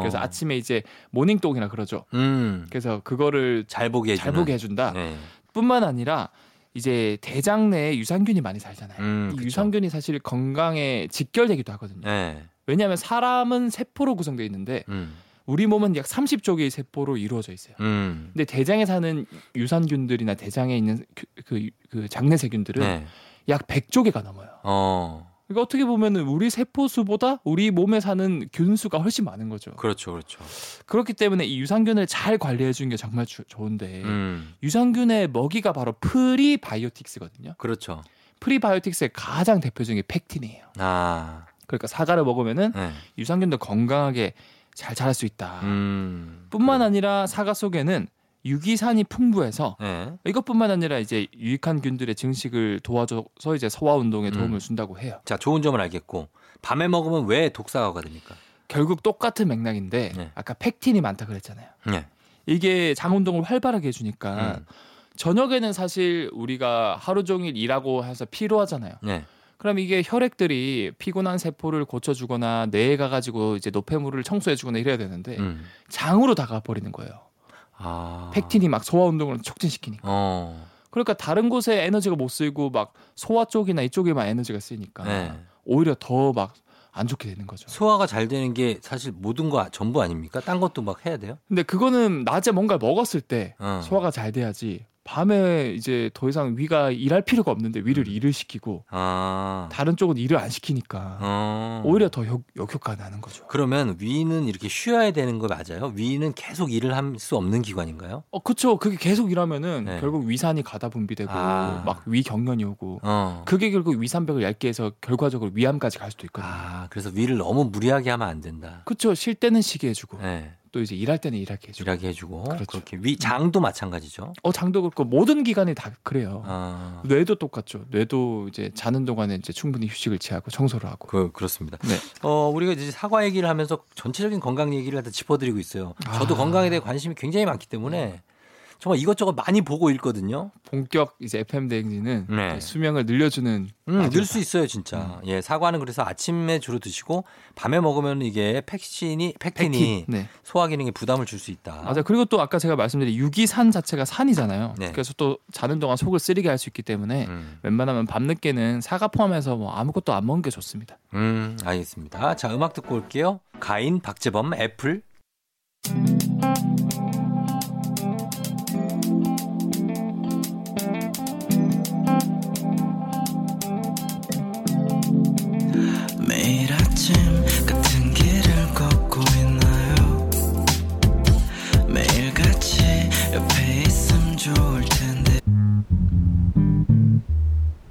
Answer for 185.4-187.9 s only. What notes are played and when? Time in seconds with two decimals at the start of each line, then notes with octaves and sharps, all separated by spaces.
185.47 G#2
185.90 F#1 F2 F#3
186.12 D1 G1 F2
186.55 A1 D#3 G3 D4
186.89 A2 D3 D#3 A3
187.29 D#2